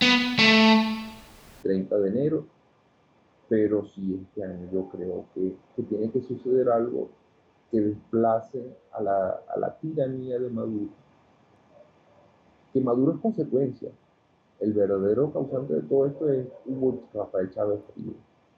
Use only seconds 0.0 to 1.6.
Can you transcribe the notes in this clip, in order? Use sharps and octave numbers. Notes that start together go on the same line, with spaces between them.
B3
A3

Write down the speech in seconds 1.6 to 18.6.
30 de enero, pero sí este año yo creo que, tiene que suceder algo que desplace a la, a la tiranía de Maduro. Que Maduro es consecuencia, el verdadero causante de todo esto es Hugo Rafael Chávez Frío.